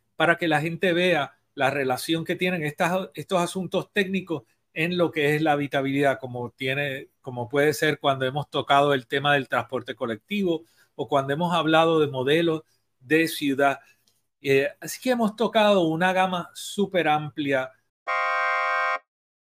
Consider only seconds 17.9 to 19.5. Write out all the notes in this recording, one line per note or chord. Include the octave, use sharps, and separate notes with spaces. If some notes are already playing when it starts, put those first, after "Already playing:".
C5 D#5 F5 G5 C#6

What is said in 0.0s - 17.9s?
para que la gente vea la relación que tienen estos asuntos técnicos en lo que es la habitabilidad, como, tiene, como puede ser cuando hemos tocado el tema del transporte colectivo o cuando hemos hablado de modelos de ciudad. Eh, así que hemos tocado una gama súper amplia